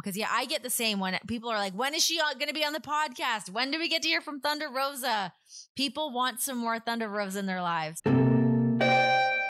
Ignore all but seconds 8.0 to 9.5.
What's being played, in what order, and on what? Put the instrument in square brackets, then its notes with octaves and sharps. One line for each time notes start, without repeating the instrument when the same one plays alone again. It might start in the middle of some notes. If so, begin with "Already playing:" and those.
[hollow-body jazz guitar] C3 A#3 A4
[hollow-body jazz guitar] C5 D5 D#5 [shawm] G5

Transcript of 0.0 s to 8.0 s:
Cause yeah, I get the same when people are like, when is she going to be on the podcast? When do we get to hear from Thunder Rosa? People want some more Thunder Rosa in their lives.